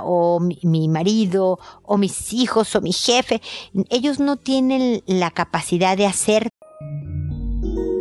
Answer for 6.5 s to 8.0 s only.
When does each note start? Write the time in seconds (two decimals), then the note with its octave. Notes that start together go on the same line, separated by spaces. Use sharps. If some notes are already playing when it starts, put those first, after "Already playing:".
6.62 D#5
6.81 D3
7.02 F2 D3
7.29 G1 A#3
7.63 G#3 E4 F#4
7.76 F#4 A#4 A#5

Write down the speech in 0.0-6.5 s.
o mi, marido o mis hijos o mi jefe. Ellos no tienen la capacidad de hacer